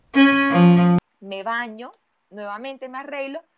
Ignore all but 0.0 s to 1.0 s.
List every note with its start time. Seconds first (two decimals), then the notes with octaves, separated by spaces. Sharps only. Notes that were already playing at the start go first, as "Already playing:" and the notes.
0.14 C#4
0.50 F3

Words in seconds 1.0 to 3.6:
me baño, nuevamente me arreglo